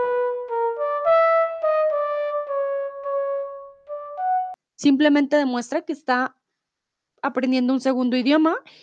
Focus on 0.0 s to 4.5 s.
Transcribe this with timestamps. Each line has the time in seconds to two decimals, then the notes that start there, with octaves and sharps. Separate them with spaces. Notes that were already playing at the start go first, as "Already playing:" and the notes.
Already playing: B4
0.50 A#4
0.78 D5
1.06 E5
1.63 D#5
1.92 D5
2.48 C#5
3.05 C#5
3.89 D5
4.18 F#5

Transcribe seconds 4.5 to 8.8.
simplemente demuestra que está aprendiendo un segundo idioma